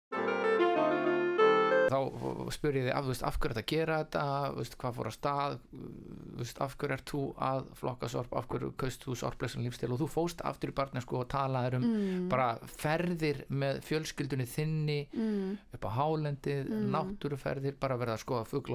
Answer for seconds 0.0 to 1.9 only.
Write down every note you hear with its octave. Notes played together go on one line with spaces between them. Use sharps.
A#2 G3 C4 A4
A#4
A4
F4
D3 A3 C4 D#4
F4
D#4
F4
D#3 G3 C4 A4
C5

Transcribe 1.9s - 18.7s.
Þá spur ég þið af, veist, af hverju þetta gera þetta? Veist, hvað fór að stað? Veist, af hverju ert þú að flokka sorp? Af hverju kaust þú sorplesan lífstil og þú fóst aftur í barnesku og talaðir um Mm. bara ferðir með fjölskyldunni þinni mm, upp á hálendið, náttúruferðir bara verða að skoða fugl